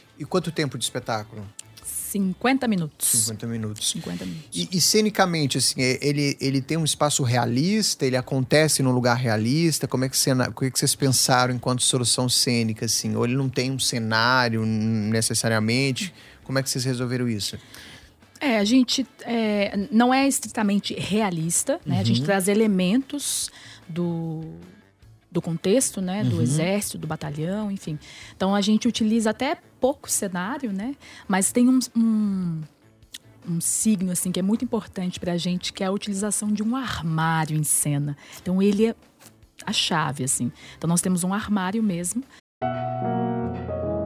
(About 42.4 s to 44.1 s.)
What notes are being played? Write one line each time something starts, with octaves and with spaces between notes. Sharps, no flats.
B2 E5 F#5
F#3 A#3
F2
C#5 D#5
C#3 E3 G#3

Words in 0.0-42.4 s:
E quanto tempo de espetáculo? 50 minutos. 50 minutos. 50 minutos. E, e cenicamente, assim, é- ele, ele tem um espaço realista, ele acontece num lugar realista. Como é que, cena, o que que vocês pensaram enquanto solução cênica, assim? Ou ele não tem um cenário necessariamente? Como é que vocês resolveram isso? É, a gente é, não é estritamente realista, né? A gente traz elementos do, do contexto, né? Do exército, do batalhão, enfim. Então a gente utiliza até pouco cenário, né? Mas tem um, um, um signo assim que é muito importante pra gente, que é a utilização de um armário em cena. Então ele é a chave, assim. Então nós temos um armário mesmo.